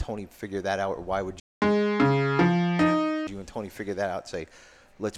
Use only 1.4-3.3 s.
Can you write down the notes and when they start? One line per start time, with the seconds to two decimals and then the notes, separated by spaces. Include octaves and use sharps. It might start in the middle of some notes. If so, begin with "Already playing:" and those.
1.62 G#3
2.00 C#3
2.39 F3
2.79 D#4